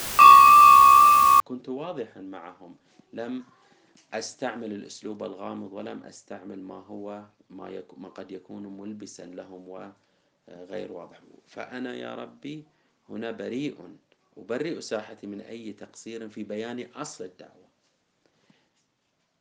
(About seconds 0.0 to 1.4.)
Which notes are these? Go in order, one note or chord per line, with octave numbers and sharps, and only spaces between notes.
C#6 D6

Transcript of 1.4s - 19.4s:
كنت واضحا معهم. لم أستعمل الأسلوب الغامض ولم أستعمل ما هو ما, يك ما قد يكون ملبسا لهم وغير واضح. فأنا يا ربي هنا بريء أبرئ ساحتي من أي تقصير في بيان أصل الدعوة.